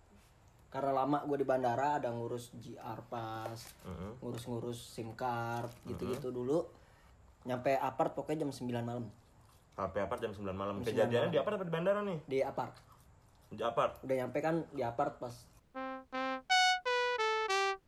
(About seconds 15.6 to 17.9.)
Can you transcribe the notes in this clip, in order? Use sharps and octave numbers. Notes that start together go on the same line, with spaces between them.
C4
C4
F#5
B4
A4
G4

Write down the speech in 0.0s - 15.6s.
karena lama gue di bandara ada ngurus GR pas Heeh. ngurus-ngurus SIM card gitu-gitu dulu. Nyampe apart pokoknya jam 9 malam. Sampai apart jam 9 malam. Kejadiannya di apart apa di bandara nih? Di apart. Di apart? Udah nyampe kan di apart pas.